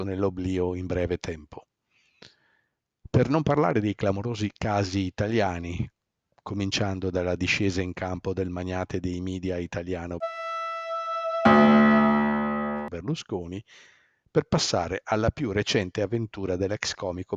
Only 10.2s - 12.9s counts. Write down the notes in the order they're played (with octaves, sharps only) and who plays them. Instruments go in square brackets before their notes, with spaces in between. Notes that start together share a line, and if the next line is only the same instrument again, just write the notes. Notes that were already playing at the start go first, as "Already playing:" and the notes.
[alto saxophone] E5
[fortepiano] D2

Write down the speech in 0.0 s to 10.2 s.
nell'oblio in breve tempo. Per non parlare dei clamorosi casi italiani, cominciando dalla discesa in campo del magnate dei media italiano